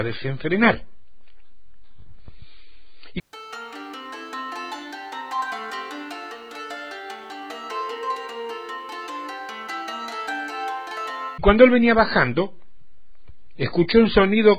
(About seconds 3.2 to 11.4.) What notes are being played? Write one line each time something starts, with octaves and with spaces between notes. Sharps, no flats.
A4
A#3 F6
D4 G4
C4
E4 A4
C4 E6
F4 A4
D4 A5
G4
C4 A#5
G4 C6
G5
A3 F5
C4 G4
D4
F4 A4
A#3
D4 A4
D4 F5
G4
A3
D4 G4
A#3 E5
F4 A4 C5
C4 A#4
C5
G4
A#4
A#3 A#4
F4 A4
C4
F4 A4
D4 C5
G4
A3
E4 G4
A#3 E5
E4 A4 F5
D4 G5
F4 A4
C4
F4 A4
E5
C4 F5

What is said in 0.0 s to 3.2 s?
a desenfrenar. Y